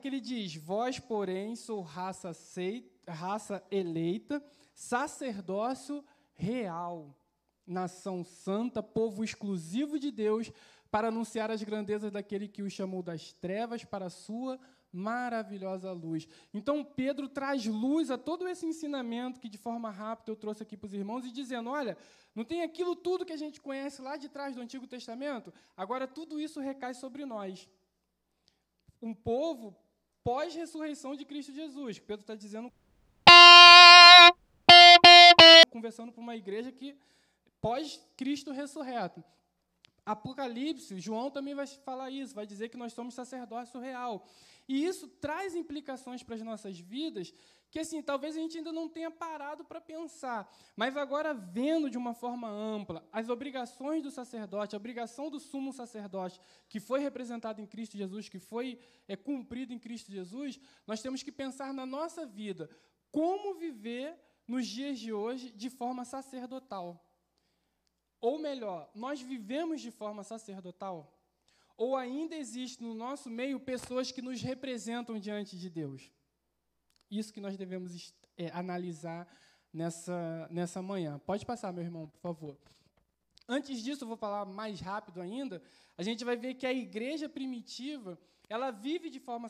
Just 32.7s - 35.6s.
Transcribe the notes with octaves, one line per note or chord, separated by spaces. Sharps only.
F4
F4
F4
E4